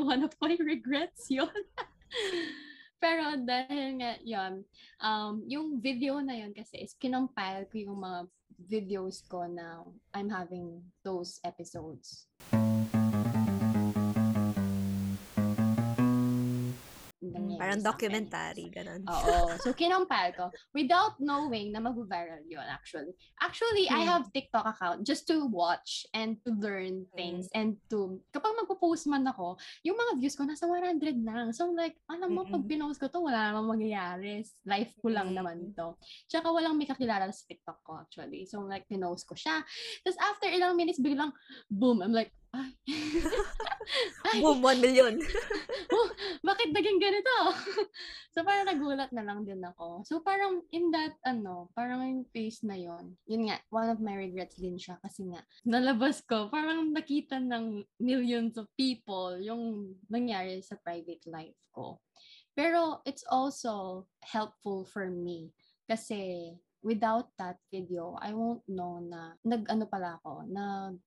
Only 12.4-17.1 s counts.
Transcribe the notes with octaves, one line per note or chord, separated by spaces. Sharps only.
A2
A2
G#2
A#2
A2
G2
A2
G#2
G#2
A2
G#2
G2
G#2
A2
A#2
B2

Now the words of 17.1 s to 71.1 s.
Nangyayari parang sa akin. documentary, ganun. Oo. So, kinompile ko without knowing na mag-viral yun, actually. Actually, I Hmm. have TikTok account just to watch and to learn things and to, kapag magpo-post man ako, yung mga views ko nasa 100 lang. So, like, alam mo, pag Mm-mm. pinost ko to, wala namang mangyayari. Life ko lang naman to. Tsaka walang may kakilala sa TikTok ko, actually. So, like, pinost ko siya. Tapos, after ilang minutes, biglang, boom, I'm like, ay. ay, Boom, 1 million. bakit naging ganito? so, parang nagulat na lang din ako. So, parang in that, ano, parang yung face na yon yun nga, one of my regrets din siya kasi nga, nalabas ko, parang nakita ng millions of people yung nangyari sa private life ko. Pero, it's also helpful for me kasi without that video, I won't know na nag-ano pala ako, na